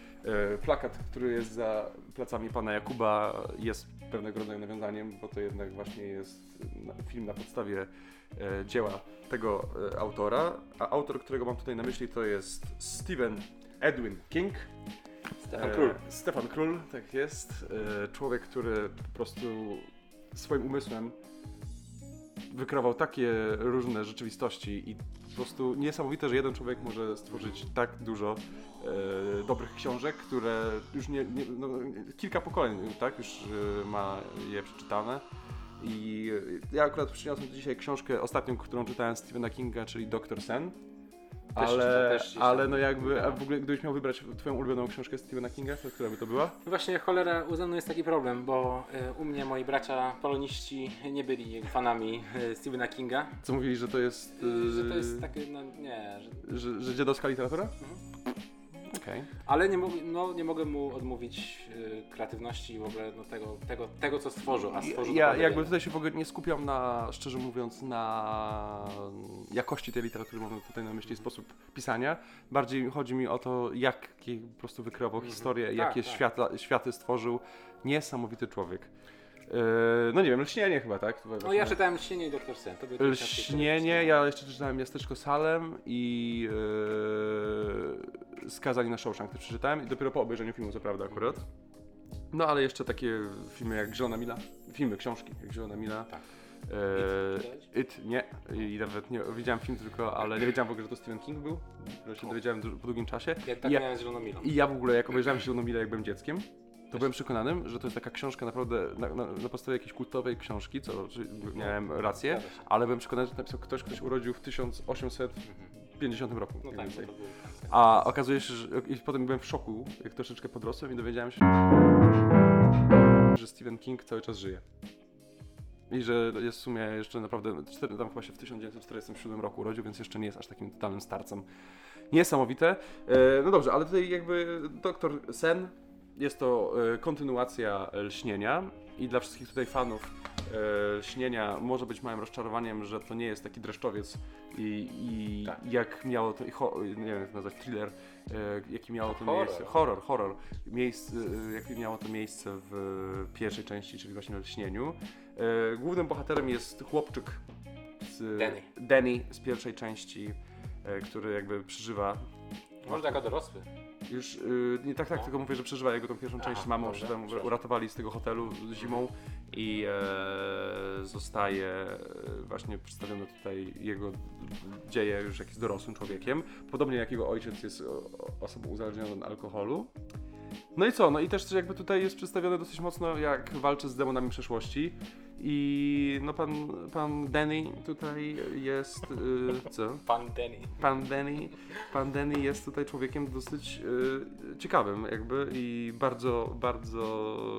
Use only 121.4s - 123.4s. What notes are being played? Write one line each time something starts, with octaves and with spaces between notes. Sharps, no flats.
F#2
D3 F3 G#3 B3
A2
E3 G3
B1
A#2 G3 C4